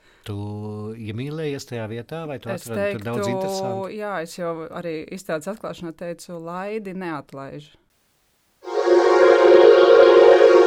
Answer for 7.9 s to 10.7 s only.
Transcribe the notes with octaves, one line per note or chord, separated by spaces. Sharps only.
F4 F#4 G#4 A#4 C5 C#5